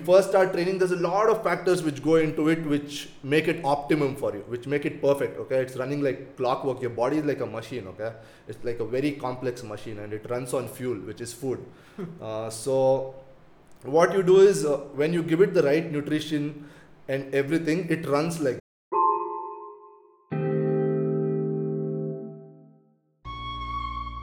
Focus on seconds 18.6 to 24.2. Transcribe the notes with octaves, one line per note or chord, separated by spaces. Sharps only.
F4 F#4 G#4 A5 A#5 C6
D#3 A3 C4 G4
A#1 C#6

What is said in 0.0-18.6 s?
first start training there's a lot of factors which go into it which make it optimum for you which make it perfect okay? It's running like clockwork. Your body is like a machine okay? It's like a very complex machine and it runs on fuel which is food. Uh, so what you do is uh, when you give it the right nutrition and everything it runs like